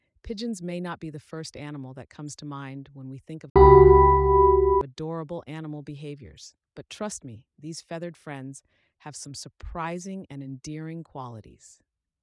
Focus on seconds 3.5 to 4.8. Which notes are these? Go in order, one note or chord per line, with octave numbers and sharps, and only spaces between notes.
C#2 F#4 G4 B5